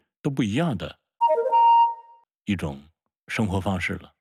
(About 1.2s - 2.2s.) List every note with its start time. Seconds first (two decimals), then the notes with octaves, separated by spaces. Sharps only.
1.21 A#5
1.29 D#5
1.36 A#4
1.44 C5
1.51 A#5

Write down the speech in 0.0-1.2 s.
都不一样的